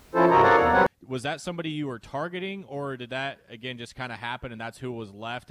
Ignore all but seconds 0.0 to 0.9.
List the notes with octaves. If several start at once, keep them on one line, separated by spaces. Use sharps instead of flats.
F3 C#4 E4 F4 A4 C5
G2 C3 F#4 A#4 D#5 A#5
A4 A#4 C#5 D5 F5 F#5
E2
F#3 G3 C4 B4 C#5 F#5